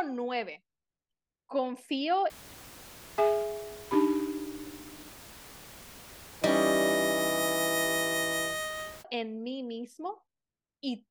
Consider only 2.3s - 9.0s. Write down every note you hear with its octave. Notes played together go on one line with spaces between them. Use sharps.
G#4 E5 G#5
D4 D#4 G4 B5
E3 G3 C#4 D#4 D#5